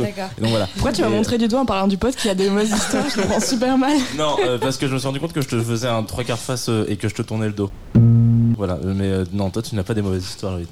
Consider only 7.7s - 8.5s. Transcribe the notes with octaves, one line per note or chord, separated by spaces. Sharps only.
A#2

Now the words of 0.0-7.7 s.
D'accord. Et donc voilà. Pourquoi tu m'as Et- montré du doigt en parlant du pote qui a des mauvaises histoires Je le prends super mal. Non, euh, parce que je me suis rendu compte que je te faisais un trois quarts face euh, et que je te tournais le dos.